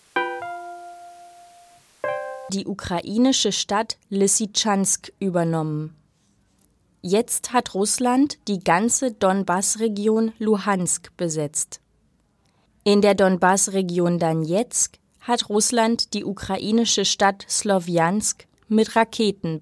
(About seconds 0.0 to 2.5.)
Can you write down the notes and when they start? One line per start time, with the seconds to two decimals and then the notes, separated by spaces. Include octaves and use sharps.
0.16 F4 B4 G5 B5
0.42 F5
2.04 C5 D5 G5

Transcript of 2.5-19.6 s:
die ukrainische Stadt Lysychansk übernommen. Jetzt hat Russland die ganze Donbass-Region Luhansk besetzt. In der Donbass-Region Donetsk hat Russland die ukrainische Stadt Slowjansk mit Raketen